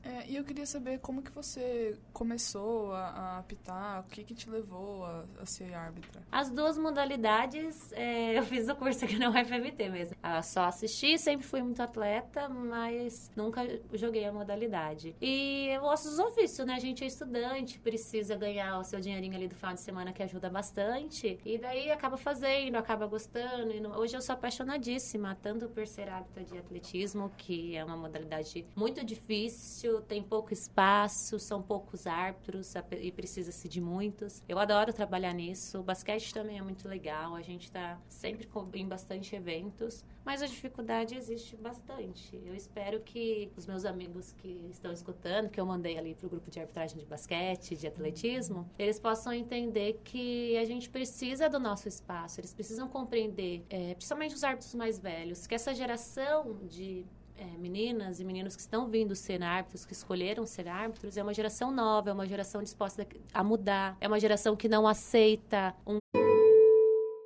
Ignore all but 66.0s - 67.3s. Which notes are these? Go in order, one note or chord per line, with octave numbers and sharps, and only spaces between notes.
A4 B4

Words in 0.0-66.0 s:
É, e eu queria saber como que você começou a, a apitar, o que que te levou a, a ser árbitra? As duas modalidades, é, eu fiz o curso aqui no UFMT mesmo. Eu só assisti, sempre fui muito atleta, mas nunca joguei a modalidade. E eu gosto dos ofícios, né? A gente é estudante, precisa ganhar o seu dinheirinho ali do final de semana, que ajuda bastante. E daí acaba fazendo, acaba gostando. E hoje eu sou apaixonadíssima, tanto ser árbitra de atletismo, que é uma modalidade muito difícil, tem pouco espaço, são poucos árbitros e precisa-se de muitos. Eu adoro trabalhar nisso. O basquete também é muito legal, a gente está sempre em bastante eventos, mas a dificuldade existe bastante. Eu espero que os meus amigos que estão escutando, que eu mandei ali para o grupo de arbitragem de basquete, de atletismo, eles possam entender que a gente precisa do nosso espaço, eles precisam compreender, é, principalmente os árbitros mais velhos, que essa geração de é, meninas e meninos que estão vindo ser árbitros, que escolheram ser árbitros, é uma geração nova, é uma geração disposta a mudar, é uma geração que não aceita um